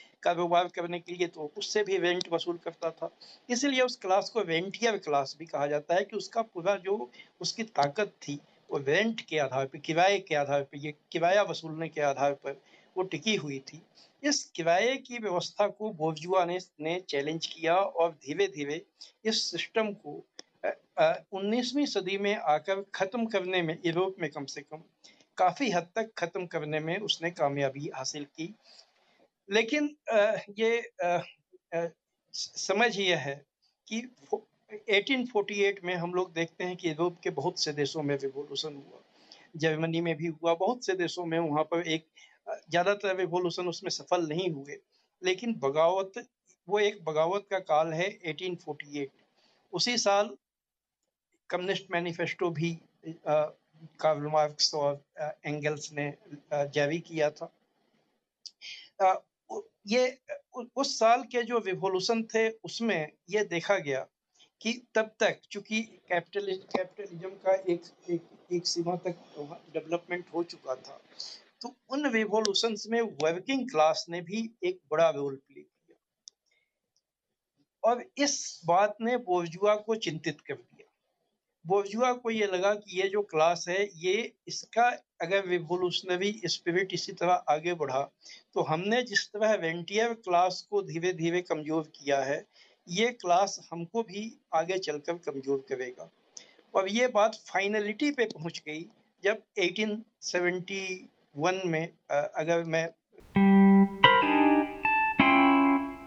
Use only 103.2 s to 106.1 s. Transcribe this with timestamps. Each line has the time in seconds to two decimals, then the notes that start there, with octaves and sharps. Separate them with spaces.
103.36 G3
104.04 A#4 C5 B5
104.22 D4 D#4 G4 G#5 A5
104.85 A5
105.20 C#4 E4 F4 G5 C6